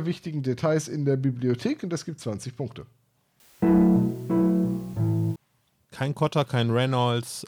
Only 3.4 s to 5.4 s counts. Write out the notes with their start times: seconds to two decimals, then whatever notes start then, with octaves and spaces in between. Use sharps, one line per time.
3.62 F#3 A3 E4 B4
3.95 B2
4.30 F#3 A3 E4 B4
4.63 B1
4.96 A2 E3